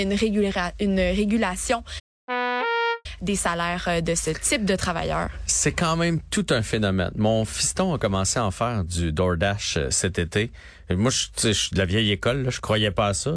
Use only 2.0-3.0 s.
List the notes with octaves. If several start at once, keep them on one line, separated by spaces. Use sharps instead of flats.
B3
A#4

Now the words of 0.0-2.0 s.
ait une, régula- une régulation